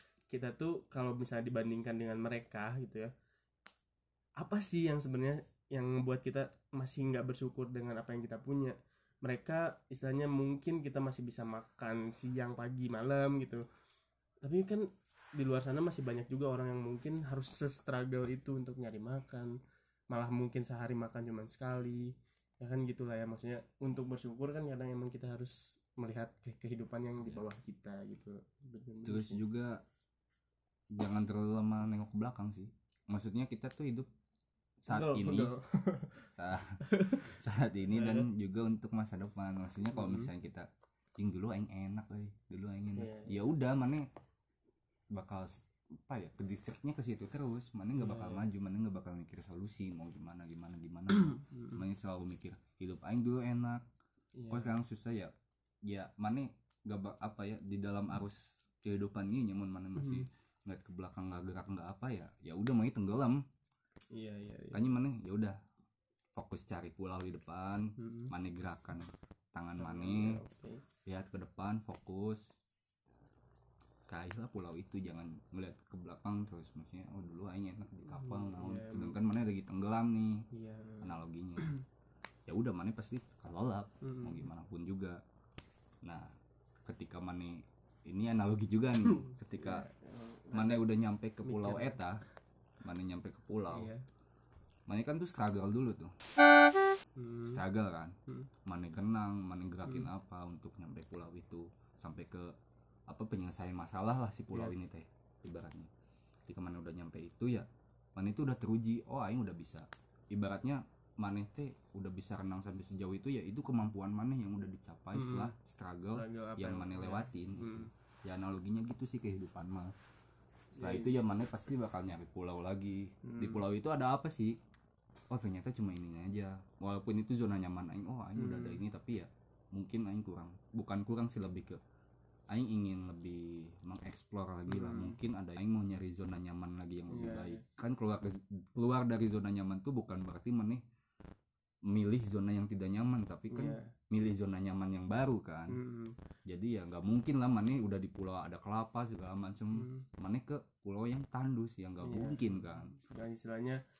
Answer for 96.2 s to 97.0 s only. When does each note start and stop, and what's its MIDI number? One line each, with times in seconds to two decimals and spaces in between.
96.38 96.67 62
96.38 96.67 78
96.38 96.67 79
96.74 96.92 67